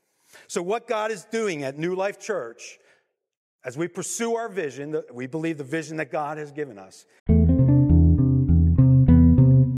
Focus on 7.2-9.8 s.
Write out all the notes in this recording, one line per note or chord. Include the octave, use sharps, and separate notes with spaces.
E2 A3
C4
C3
D4
E2
C3
E2
C3
E2 B3
C3